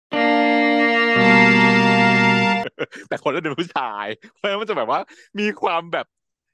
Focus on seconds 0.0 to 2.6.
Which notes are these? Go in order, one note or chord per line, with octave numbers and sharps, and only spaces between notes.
A#3 D4
B2 G3 A#4 F5 A5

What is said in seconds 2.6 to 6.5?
แต่คนเล่นเป็นผู้ชาย เพราะฉะนั้นมันจะแบบว่ามีความแบบ